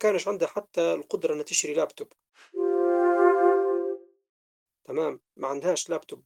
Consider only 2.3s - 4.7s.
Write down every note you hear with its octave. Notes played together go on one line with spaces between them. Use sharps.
F4 G4 C5